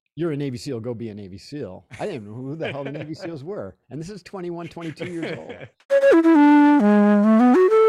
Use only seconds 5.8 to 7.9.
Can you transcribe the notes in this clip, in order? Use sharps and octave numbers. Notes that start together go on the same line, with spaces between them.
C#5
C#5
E4
E4
D4
G#3
A3
B3
F#4
A4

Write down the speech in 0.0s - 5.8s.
you're a Navy SEAL, go be a Navy SEAL. I didn't know who the hell the Navy SEAls were. And this is 21, 22 years old.